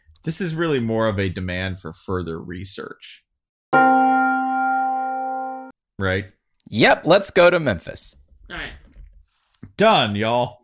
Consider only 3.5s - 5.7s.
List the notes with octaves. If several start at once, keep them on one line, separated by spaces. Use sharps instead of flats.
C4 A#4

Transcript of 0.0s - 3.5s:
this is really more of a demand for further research,